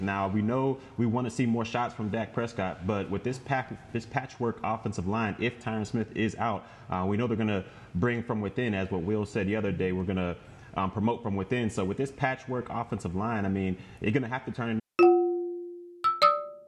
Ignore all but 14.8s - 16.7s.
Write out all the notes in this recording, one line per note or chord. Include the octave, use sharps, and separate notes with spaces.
F4 F#5
E6
D5 D#6 E6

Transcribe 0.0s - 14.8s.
Now we know we want to see more shots from Dak Prescott, but with this pack this patchwork offensive line, if Tyron Smith is out, uh, we know they're going to bring from within, as what Will said the other day. We're going to um, promote from within. So with this patchwork offensive line, I mean, you're going to have to turn it